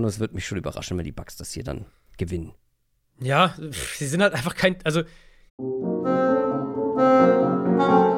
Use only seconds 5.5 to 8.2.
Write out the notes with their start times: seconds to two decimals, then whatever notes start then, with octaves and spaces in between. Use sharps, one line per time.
5.59 C3
5.81 F#3 A#3 D#4 F#4
6.05 C#3 C4
6.28 A3 C#4
6.51 C#3
6.74 A3 C#4
6.96 C#3 C4
7.19 F#3 A#3
7.42 C#3
7.65 F#3 A#3
7.78 C#4
7.87 A3 C4